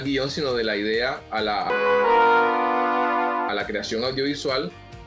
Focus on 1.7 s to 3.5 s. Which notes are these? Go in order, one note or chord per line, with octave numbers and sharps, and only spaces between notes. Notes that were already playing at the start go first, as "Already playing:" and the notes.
Already playing: G#3 C#4 F#4 B4
B3 D4 F4 A#4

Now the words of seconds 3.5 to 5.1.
a la creación audiovisual.